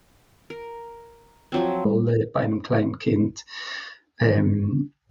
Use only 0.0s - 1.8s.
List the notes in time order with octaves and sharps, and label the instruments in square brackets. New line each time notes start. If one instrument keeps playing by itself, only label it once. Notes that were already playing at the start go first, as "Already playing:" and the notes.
[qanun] A#4
F3 F#3 C4